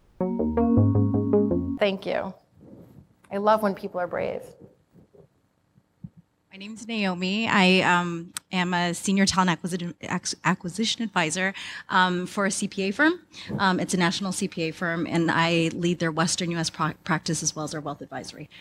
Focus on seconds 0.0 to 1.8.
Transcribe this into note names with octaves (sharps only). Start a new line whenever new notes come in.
F#3 A#3
D#2
A#3 C#4
G#2
G#2
G#2
G#3
F2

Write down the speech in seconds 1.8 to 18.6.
Thank you. I love when people are brave. My name is Naomi. I um, am a senior talent acquisition, acquisition advisor um, for a CPA firm. Um, it's a national CPA firm, and I lead their Western U.S. Pro- practice as well as their wealth advisory.